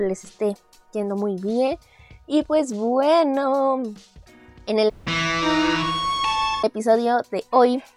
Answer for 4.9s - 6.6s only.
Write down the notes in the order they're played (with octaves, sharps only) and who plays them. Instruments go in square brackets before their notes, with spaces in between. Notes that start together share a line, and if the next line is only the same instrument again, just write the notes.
[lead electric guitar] E3
[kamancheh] D#4 A#5
C#6
[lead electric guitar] A5